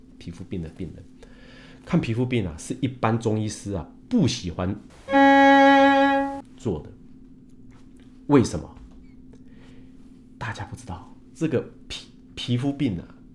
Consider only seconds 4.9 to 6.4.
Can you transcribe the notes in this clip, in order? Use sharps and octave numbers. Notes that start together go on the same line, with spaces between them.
C#4